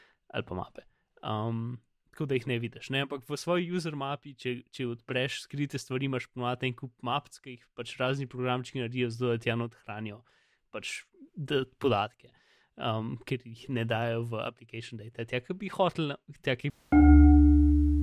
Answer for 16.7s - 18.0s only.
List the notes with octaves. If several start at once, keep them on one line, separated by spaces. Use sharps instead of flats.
D2